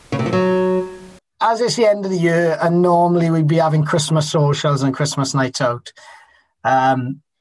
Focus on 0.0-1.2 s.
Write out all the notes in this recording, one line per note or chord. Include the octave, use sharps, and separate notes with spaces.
C#3
C3
F3
F#3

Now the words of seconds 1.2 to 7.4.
as it's the end of the year, and normally we'd be having Christmas socials and Christmas nights out. Um,